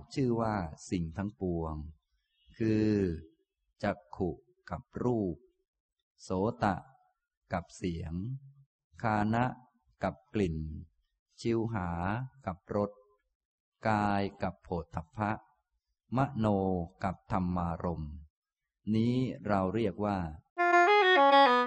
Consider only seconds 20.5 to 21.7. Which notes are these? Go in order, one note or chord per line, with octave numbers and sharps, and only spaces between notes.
F4
F4
G#4
F#4
C#4
C#4
B3